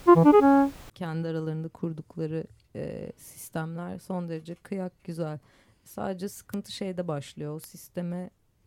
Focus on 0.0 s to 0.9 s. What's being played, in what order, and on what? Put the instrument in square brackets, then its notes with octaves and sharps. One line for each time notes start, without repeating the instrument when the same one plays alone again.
[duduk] F4
E3
D4
G#4
C#4